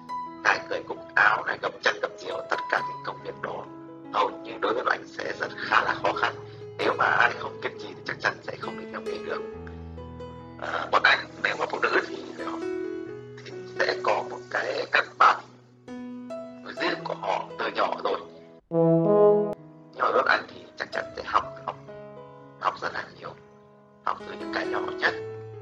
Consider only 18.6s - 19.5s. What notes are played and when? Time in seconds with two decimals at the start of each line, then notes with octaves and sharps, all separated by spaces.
18.72 E3
19.05 G#3